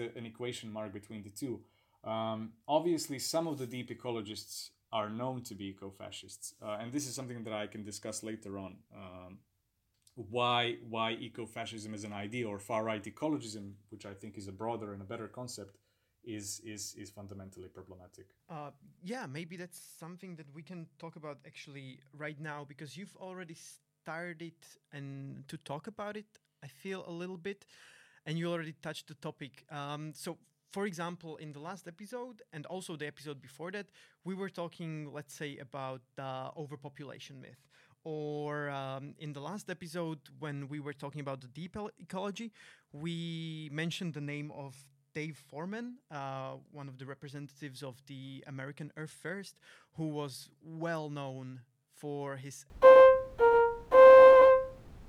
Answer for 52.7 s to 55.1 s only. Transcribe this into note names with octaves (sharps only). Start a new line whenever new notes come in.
C5
A#4
C5